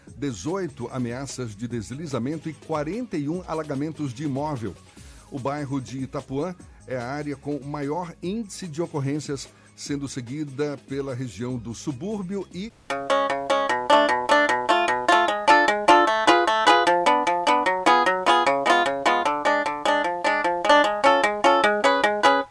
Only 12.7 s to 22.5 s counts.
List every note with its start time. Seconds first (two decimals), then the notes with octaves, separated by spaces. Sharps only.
12.90 C#3
13.10 G#3 C#4
13.30 C#3
13.50 G#3 C#4
13.69 B2
13.90 A3 D4
14.09 B2
14.29 A3 D4
14.49 B2
14.69 A3 F4
14.88 B2
15.08 A3 F4
15.28 G#3
15.48 D4 F4 A4
15.68 G#3
15.88 D4 F4 A4
16.07 A3
16.27 F4 G#4 B4
16.47 A3
16.67 F4 G#4 B4
16.87 F3
17.06 B3 D4
17.27 F3
17.47 B3 D4
17.66 F#3
17.86 B3 F4 G#4
18.06 F#3
18.26 B3 F4 G#4
18.46 C#3
18.66 G#3 B3 F4
18.86 C#3
19.06 G#3 B3 F4
19.25 D3
19.45 G#3 D4
19.66 D3
19.85 G#3 D4
20.04 F3
20.24 G#3 D4
20.44 F3
20.65 G#3 D4
20.84 G#3
21.04 C#4 F4 A4
21.24 G#3
21.44 C#4 F4 A4
21.64 G#3
21.84 C#4 G#4 B4
22.04 G#3
22.23 C#4 G#4 B4